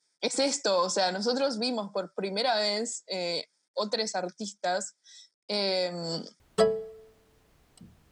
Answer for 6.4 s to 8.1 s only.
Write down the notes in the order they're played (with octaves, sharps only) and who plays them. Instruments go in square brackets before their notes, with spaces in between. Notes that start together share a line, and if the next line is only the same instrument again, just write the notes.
[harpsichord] A4 C#5 E5 G#5 B5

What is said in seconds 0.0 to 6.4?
es esto, o sea, nosotros vimos por primera vez eh, otros artistas em,